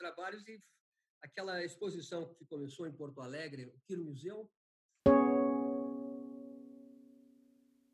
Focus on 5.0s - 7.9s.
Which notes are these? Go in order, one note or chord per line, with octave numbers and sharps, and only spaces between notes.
B3 C#4 G#4 C#5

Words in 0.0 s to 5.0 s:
trabalhos e aquela exposição que começou em Porto Alegre, o Quiro Museu,